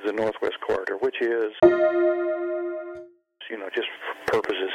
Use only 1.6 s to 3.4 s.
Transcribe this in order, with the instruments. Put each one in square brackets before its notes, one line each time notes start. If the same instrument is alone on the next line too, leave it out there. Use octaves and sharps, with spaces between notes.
[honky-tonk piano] F4 D#5